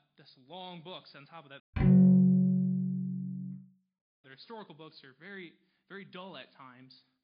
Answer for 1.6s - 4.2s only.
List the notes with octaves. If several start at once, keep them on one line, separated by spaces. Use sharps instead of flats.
C#3 F#3